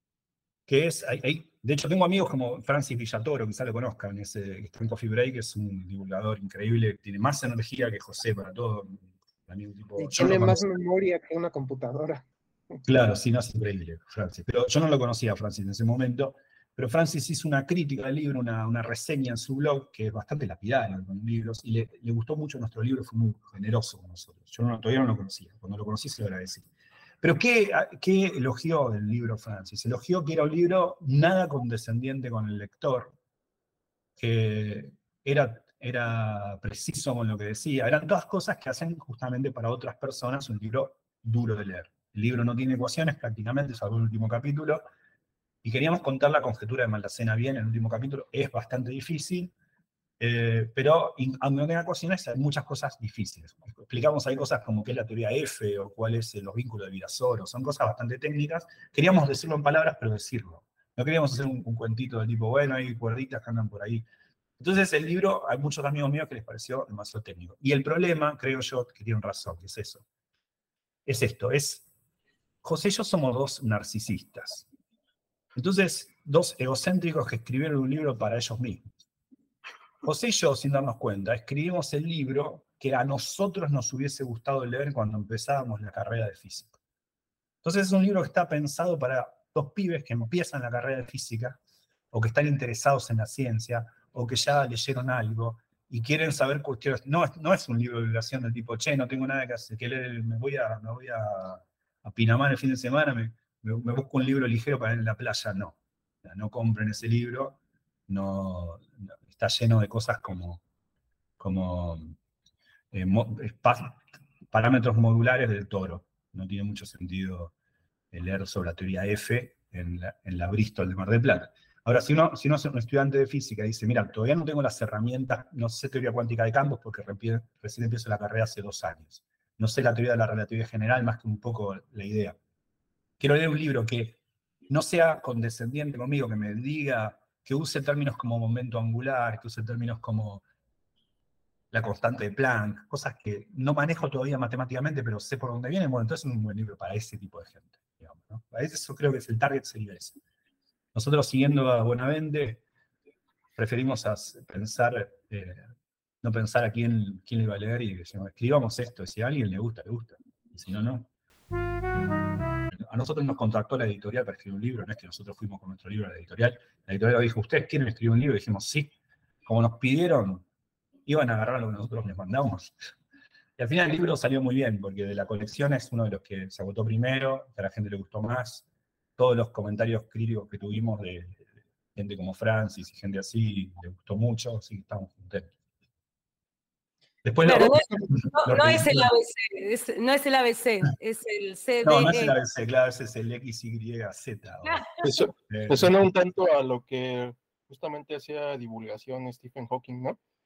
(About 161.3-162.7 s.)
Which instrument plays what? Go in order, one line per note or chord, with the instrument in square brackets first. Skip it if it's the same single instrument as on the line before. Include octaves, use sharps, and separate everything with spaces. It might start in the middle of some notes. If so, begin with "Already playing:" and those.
[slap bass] G#1 [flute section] F4
[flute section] F#4
[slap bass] G2 E3 G3
[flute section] D#4
[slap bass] C2 [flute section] E4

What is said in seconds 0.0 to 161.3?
Que es, hay, de hecho, tengo amigos como Francis Villatoro, quizá lo conozcan, ese, que está en Coffee Break, es un divulgador increíble, tiene más energía que José para todo. y tiene más memoria que una computadora. Claro, sí, no es increíble, Francis. Pero yo no lo conocía Francis en ese momento, pero Francis hizo una crítica del libro, una, una reseña en su blog, que es bastante lapidaria con libros, y le, le, gustó mucho nuestro libro, fue muy generoso con nosotros. Yo no, todavía no lo conocía, cuando lo conocí se lo agradecí. Pero ¿qué, ¿qué, elogió del libro Francis? Elogió que era un libro nada condescendiente con el lector, que era, era preciso con lo que decía. Eran todas cosas que hacen justamente para otras personas un libro duro de leer. El libro no tiene ecuaciones prácticamente, salvo el último capítulo, y queríamos contar la conjetura de Maldacena bien, el último capítulo es bastante difícil, eh, pero aunque no tenga ecuaciones, hay muchas cosas difíciles. Explicamos ahí cosas como qué es la teoría F o cuáles los vínculos de Virasoro. Son cosas bastante técnicas. Queríamos decirlo en palabras, pero decirlo. No queríamos hacer un, cuentito de tipo, bueno, hay cuerditas que andan por ahí. Entonces, el libro, hay muchos amigos míos que les pareció demasiado técnico. Y el problema, creo yo, que tienen razón, que es eso. Es esto, es, José y yo somos dos narcisistas. Entonces, dos egocéntricos que escribieron un libro para ellos mismos. José y yo, sin darnos cuenta, escribimos el libro que a nosotros nos hubiese gustado leer cuando empezábamos la carrera de física. Entonces es un libro que está pensado para dos pibes que empiezan la carrera de física o que están interesados en la ciencia o que ya leyeron algo y quieren saber cuestiones. No, es un libro de divulgación del tipo, che, no tengo nada que hacer, que leer, me voy a, me voy a, Pinamar el fin de semana, me, busco un libro ligero para ir en la playa. No, no compren ese libro, no, está lleno de cosas como, como eh, parámetros modulares del toro. No tiene mucho sentido leer sobre la teoría F en la, Bristol de Mar del Plata. Ahora, si uno, si uno es un estudiante de física y dice, mira, todavía no tengo las herramientas, no sé teoría cuántica de campos porque recién empiezo la carrera hace dos años. No sé la teoría de la relatividad general más que un poco la idea. Quiero leer un libro que no sea condescendiente conmigo, que me diga que use términos como momento angular, que use términos como la constante de Planck, cosas que no manejo todavía matemáticamente, pero sé por dónde vienen. Bueno, entonces es un buen libro para ese tipo de gente. Digamos, ¿no? Eso creo que es el target sería ese. Nosotros siguiendo a Buenavente, preferimos pensar, eh, no pensar a quién, quién le iba a leer y decimos, escribamos esto, si a alguien le gusta, le gusta, y si no, no.